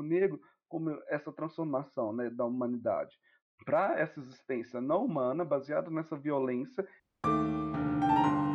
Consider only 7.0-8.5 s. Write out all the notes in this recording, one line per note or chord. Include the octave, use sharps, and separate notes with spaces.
D#2 D#3 A3 D6
F1 D#2 D3
G5
A5
A#5
G1 G2 D3 C6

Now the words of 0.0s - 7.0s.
negro como essa transformação né, da humanidade para essa existência não humana, baseada nessa violência